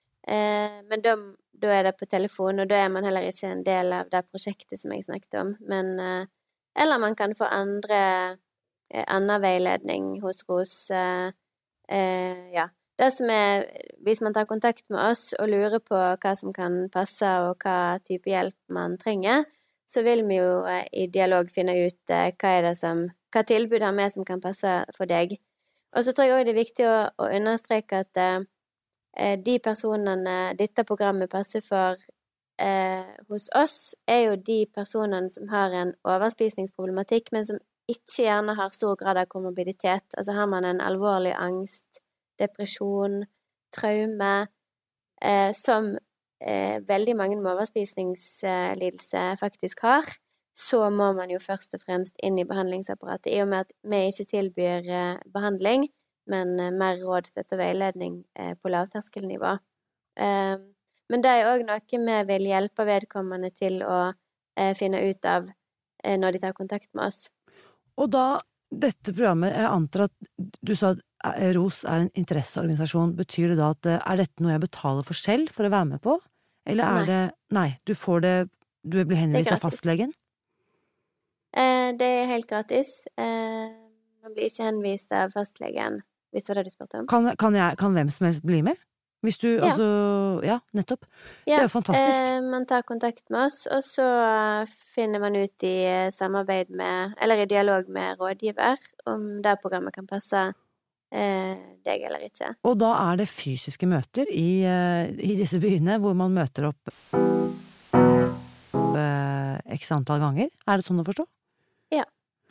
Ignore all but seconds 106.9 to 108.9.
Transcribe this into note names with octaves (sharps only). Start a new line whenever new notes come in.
E3 G3 B3
E2 B2 F#3 B3
C3 E3 G#3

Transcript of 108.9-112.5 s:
eh, x antall ganger? Er det sånn å forstå? Ja.